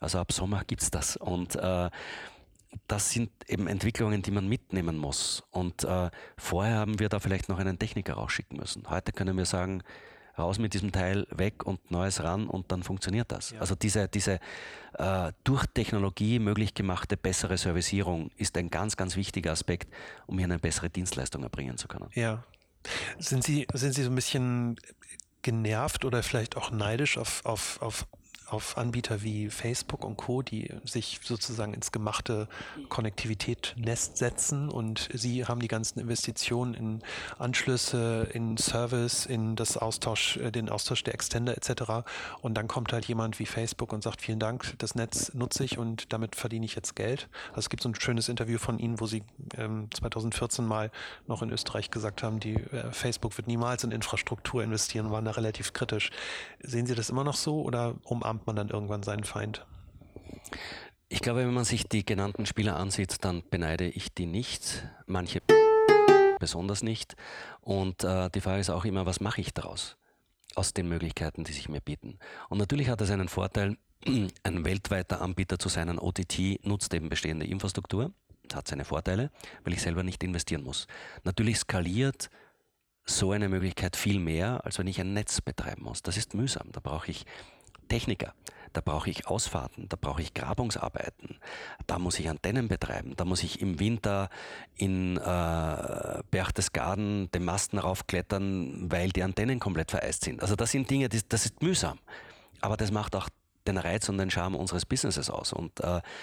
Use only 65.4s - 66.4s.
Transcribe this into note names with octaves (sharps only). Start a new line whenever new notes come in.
A4
G#4
G4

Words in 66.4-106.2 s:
besonders nicht. Und äh, die Frage ist auch immer, was mache ich daraus? Aus den Möglichkeiten, die sich mir bieten. Und natürlich hat es einen Vorteil, ein weltweiter Anbieter zu sein. Ein OTT nutzt eben bestehende Infrastruktur, hat seine Vorteile, weil ich selber nicht investieren muss. Natürlich skaliert so eine Möglichkeit viel mehr, als wenn ich ein Netz betreiben muss. Das ist mühsam. Da brauche ich Techniker. Da brauche ich Ausfahrten, da brauche ich Grabungsarbeiten, da muss ich Antennen betreiben, da muss ich im Winter in äh, Berchtesgaden den Masten raufklettern, weil die Antennen komplett vereist sind. Also das sind Dinge, das, das ist mühsam. Aber das macht auch den Reiz und den Charme unseres Businesses aus. Und äh,